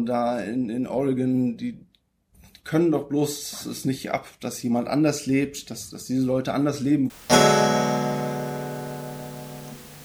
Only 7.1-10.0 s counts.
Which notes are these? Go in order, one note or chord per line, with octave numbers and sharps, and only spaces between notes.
B2 D3 F#3 G#3 E4 G#5